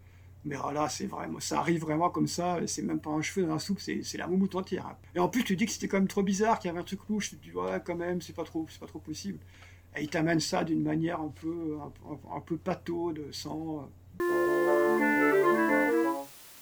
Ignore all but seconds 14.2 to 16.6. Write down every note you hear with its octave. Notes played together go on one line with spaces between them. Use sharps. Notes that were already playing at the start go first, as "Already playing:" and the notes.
Already playing: F4
D2
D2
D3
A3
D2 D4
D2 A4
D3 G4
F4
A3 E4
F2 D4
A#3 E4
C#3